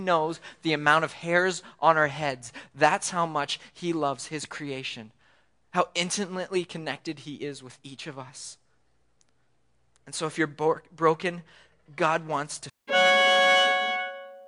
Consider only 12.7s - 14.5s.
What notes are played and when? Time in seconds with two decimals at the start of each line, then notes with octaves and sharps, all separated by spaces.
12.89 C#5 F#5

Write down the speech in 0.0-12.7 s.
knows the amount of hairs on our heads. That's how much He loves His creation, how intimately connected He is with each of us. And so, if you're broken, God wants to